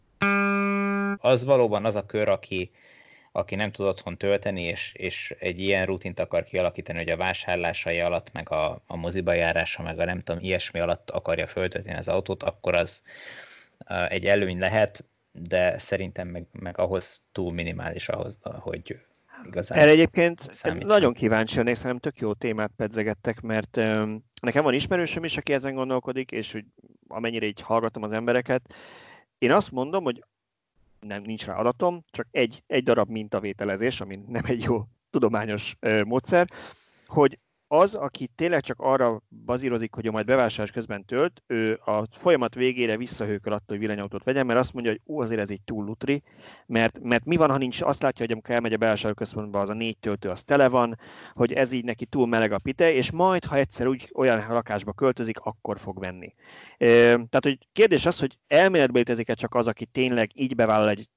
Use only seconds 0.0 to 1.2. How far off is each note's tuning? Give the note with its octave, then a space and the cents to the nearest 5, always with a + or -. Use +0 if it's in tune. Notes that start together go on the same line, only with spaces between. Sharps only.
G3 +35